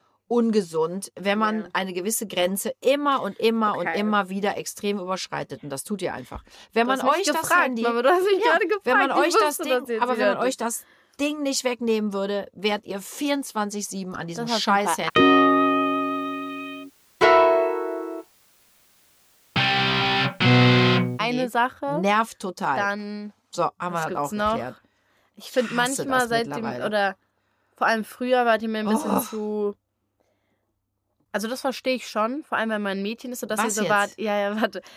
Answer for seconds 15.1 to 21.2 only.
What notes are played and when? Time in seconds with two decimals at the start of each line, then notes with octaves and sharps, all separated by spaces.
15.16 C#4 F#4 A#4 D#5
17.21 E4 F#4 A4 A#4 E5
19.57 C3 G3
20.41 B2 F#3 C5